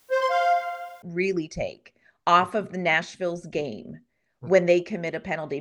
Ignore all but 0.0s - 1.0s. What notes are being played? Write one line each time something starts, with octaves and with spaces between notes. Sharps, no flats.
C5
C6
F5